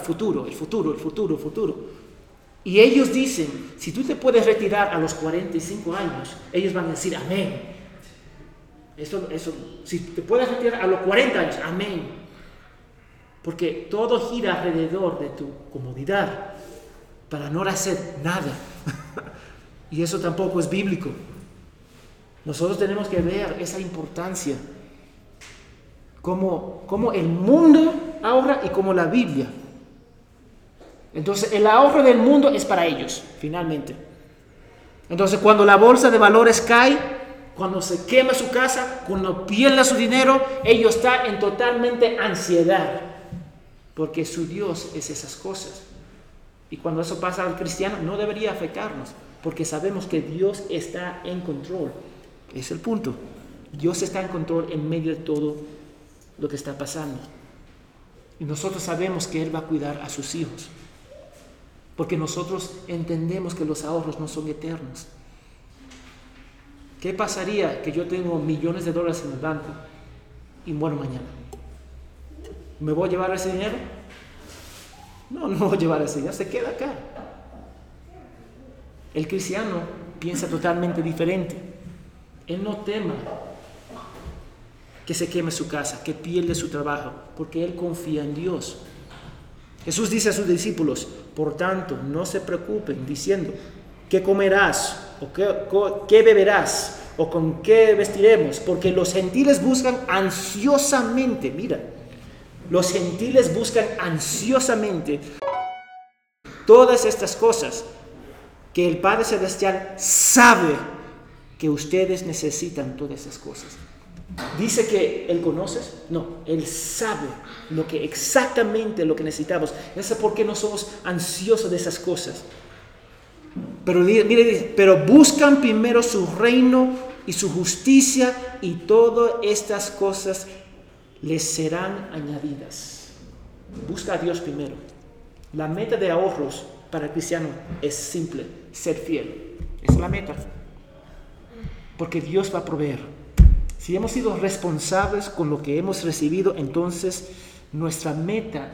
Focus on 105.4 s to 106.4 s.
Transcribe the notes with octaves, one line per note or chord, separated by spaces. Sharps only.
C#5
B5
F#5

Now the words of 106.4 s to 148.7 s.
todas estas cosas que el Padre Celestial sabe que ustedes necesitan todas esas cosas. Dice que Él conoce, no, Él sabe lo que exactamente lo que necesitamos. es por qué no somos ansiosos de esas cosas. Pero mire, pero buscan primero su reino y su justicia y todas estas cosas les serán añadidas. Busca a Dios primero. La meta de ahorros para el cristiano es simple, ser fiel. Es la meta. Porque Dios va a proveer. Si hemos sido responsables con lo que hemos recibido, entonces nuestra meta